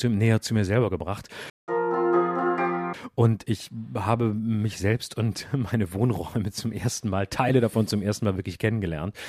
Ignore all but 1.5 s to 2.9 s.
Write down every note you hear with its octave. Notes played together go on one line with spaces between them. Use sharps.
F3 A#4
C4 F4
F3 G#4
C4 F4
F3 G4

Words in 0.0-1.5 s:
zu, näher zu mir selber gebracht.